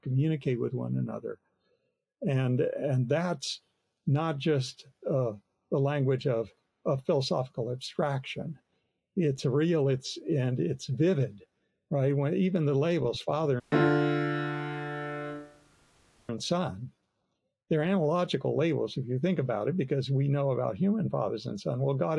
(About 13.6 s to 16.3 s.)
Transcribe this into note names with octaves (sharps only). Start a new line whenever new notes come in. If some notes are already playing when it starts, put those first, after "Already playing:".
D3 F4